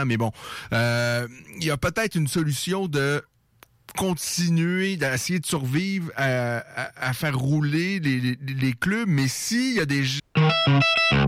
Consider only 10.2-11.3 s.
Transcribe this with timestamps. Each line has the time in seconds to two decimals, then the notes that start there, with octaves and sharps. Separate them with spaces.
10.37 D#3
10.49 E5
10.67 C#3
10.82 E5
10.97 E5
11.12 C#2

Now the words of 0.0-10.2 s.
Mais bon euh, il y a peut-être une solution de continuer d'essayer de survivre à, faire rouler les, clubs, mais si y a des